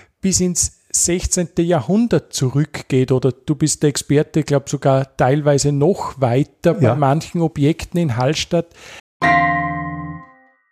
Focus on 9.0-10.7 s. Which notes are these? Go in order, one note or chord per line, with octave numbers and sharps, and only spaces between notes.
E2 D3 C4 F5 C6 A#6 B6